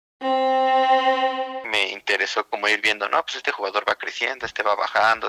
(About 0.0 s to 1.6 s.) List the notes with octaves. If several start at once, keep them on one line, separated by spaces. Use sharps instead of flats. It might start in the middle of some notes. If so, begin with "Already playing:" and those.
C4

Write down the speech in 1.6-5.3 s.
me interesó como ir viendo, no, pues este jugador va creciendo, este va bajando,